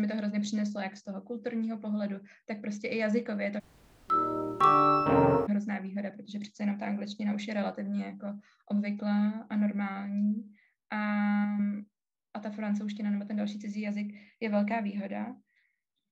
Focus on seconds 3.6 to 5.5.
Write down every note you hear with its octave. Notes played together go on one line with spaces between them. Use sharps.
A#2 G3 D#4 E6
D3 G4 C#6 D6 E6
F2 C3 D#3 C#4 A#4